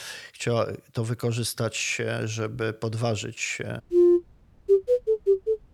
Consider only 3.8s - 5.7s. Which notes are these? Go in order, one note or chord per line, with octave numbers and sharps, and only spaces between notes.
F4
G4
B4
A4
G4
A4